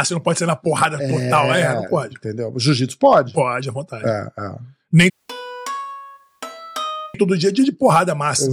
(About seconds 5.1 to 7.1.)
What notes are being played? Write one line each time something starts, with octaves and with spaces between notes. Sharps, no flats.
B4
C#5
E5
D#5